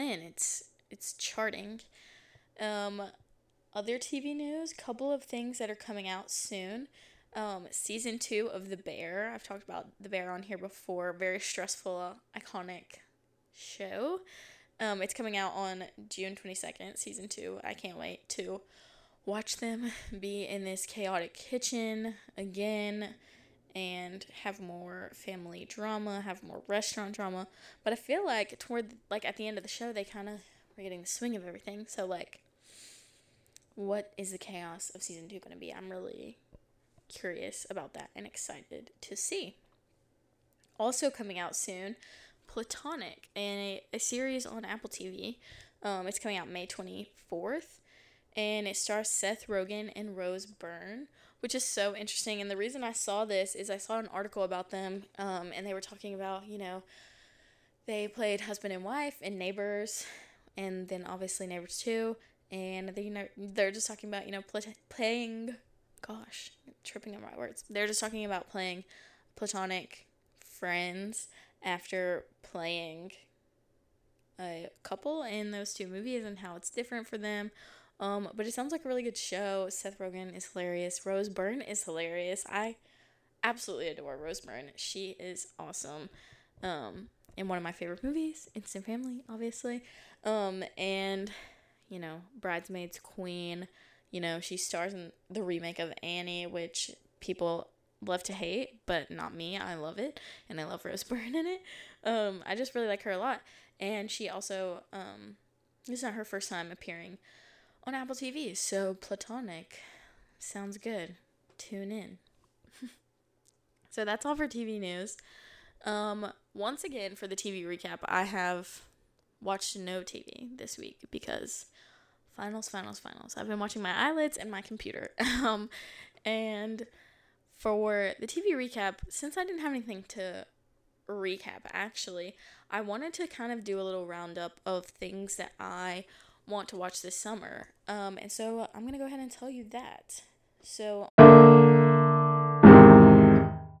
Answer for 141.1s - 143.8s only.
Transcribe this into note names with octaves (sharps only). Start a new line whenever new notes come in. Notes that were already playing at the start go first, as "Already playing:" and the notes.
D3 A#3 E5
E2 G#2 C3 D#3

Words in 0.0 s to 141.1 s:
in. It's it's charting. Um, other TV news, couple of things that are coming out soon. Um, season two of The Bear. I've talked about The Bear on here before. Very stressful, iconic show. Um, it's coming out on June 22nd, season two. I can't wait to watch them be in this chaotic kitchen again and have more family drama, have more restaurant drama. But I feel like toward like at the end of the show they kind of were getting the swing of everything. So like what is the chaos of season two going to be? I'm really curious about that and excited to see. Also coming out soon, Platonic, a, a series on Apple TV. Um, it's coming out May 24th, and it stars Seth Rogen and Rose Byrne, which is so interesting. And the reason I saw this is I saw an article about them, um, and they were talking about, you know, they played husband and wife in Neighbors, and then obviously Neighbors 2 and they you know they're just talking about you know pl- playing gosh tripping on my words. They're just talking about playing platonic friends after playing a couple in those two movies and how it's different for them um but it sounds like a really good show. Seth rogen is hilarious. Rose byrne is hilarious. I absolutely adore rose byrne. She is awesome. Um in one of my favorite movies instant family obviously. Um and you know, Bridesmaids Queen, You know, she stars in the remake of Annie, which people love to hate, but not me. I love it, and I love Rose Byrne in it. Um, I just really like her a lot, and she also um, this is not her first time appearing on Apple TV, so Platonic sounds good. Tune in. so that's all for TV news. Um, once again, for the TV recap, I have watched no TV this week because finals, finals, finals. I've been watching my eyelids and my computer. um, and for the TV recap, since I didn't have anything to recap, actually, I wanted to kind of do a little roundup of things that I want to watch this summer. Um, and so I'm going to go ahead and tell you that. So,